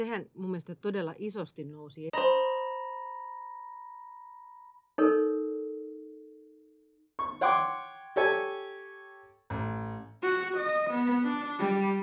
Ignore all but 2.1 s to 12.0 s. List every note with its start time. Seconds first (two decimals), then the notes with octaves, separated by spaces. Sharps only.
2.13 C5 D#5 A#5 B5 A#6
4.98 D#4 A4 A#4 C#5
7.19 C#6
7.41 C#5 F#5 G5 C6 D6
8.16 G4 A4 C#5 G#5
9.50 A1
10.23 F#4
10.57 D#5
10.90 B3
11.24 D4
11.59 G3